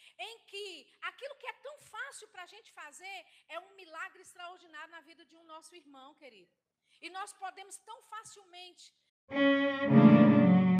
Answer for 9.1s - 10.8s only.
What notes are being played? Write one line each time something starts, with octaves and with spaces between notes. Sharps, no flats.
C#4
A2 C#3 E3 G#3 A#3 D4
F#3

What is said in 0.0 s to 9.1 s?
em que aquilo que é tão fácil para a gente fazer é um milagre extraordinário na vida de um nosso irmão, querido. E nós podemos tão facilmente,